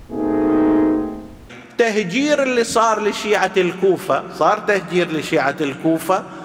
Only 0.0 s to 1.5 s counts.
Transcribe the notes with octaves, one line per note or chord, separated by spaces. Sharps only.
B2 A3 A#3 C4 D#4 G#4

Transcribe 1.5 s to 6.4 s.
تهجير اللي صار لشيعة الكوفة صار تهجير لشيعة الكوفة